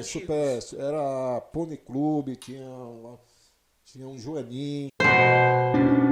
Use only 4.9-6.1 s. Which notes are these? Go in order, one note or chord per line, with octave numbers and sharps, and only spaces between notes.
B2 C5
C#4 D4